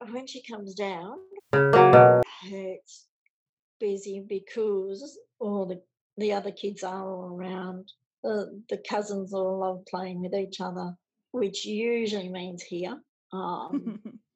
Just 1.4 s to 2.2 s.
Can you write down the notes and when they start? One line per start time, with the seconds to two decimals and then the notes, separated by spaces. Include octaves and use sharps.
1.53 C#3
1.73 F#3 A#3
1.93 B2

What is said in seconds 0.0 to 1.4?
when she comes down,